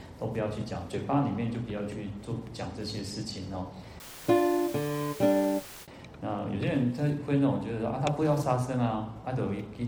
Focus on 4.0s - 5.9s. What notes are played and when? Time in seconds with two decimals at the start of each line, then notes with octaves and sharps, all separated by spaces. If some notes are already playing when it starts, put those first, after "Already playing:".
4.28 D4 F4
4.74 D3
5.20 G3 D4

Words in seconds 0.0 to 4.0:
都不要去讲。嘴巴里面就不要去做讲这些事情哦。